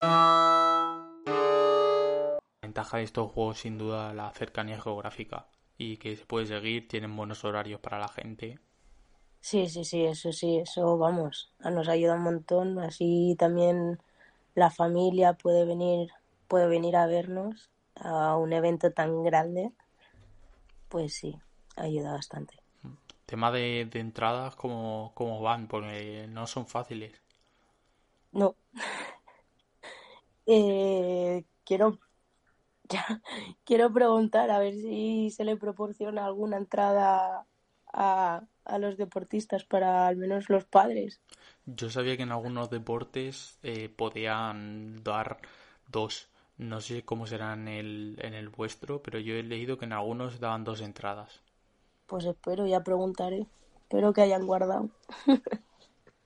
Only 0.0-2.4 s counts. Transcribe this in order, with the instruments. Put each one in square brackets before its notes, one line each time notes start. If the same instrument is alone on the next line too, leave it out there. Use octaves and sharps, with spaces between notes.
[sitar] E3 [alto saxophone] E5
[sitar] D3 [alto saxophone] G#4